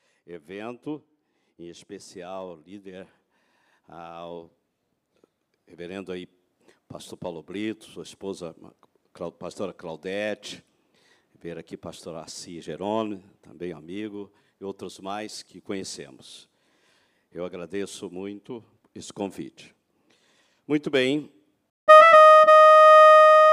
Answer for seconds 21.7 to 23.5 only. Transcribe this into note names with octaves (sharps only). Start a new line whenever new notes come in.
D#5
E5
D#5
D#5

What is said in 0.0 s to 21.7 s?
evento, em especial ao líder, ao reverendo aí, pastor Paulo Brito, sua esposa, pastora Claudete, ver aqui pastor Assis Jerome, também amigo, e outros mais que conhecemos. Eu agradeço muito esse convite. Muito bem,